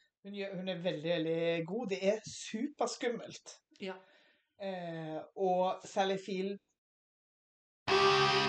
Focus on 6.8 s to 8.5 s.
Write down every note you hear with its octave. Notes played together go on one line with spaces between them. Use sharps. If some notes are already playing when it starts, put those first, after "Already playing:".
C#2 C#3 G4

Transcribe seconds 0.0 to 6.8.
Hun, hun er veldig, veldig god. Det er superskummelt. Ja. Eh, og Sally Field